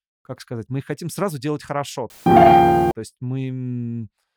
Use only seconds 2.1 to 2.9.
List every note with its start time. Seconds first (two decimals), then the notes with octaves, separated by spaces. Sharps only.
2.26 D#2 C#3 F3 G5
2.36 F5
2.46 G5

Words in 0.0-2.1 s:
как сказать, мы их хотим сразу делать хорошо.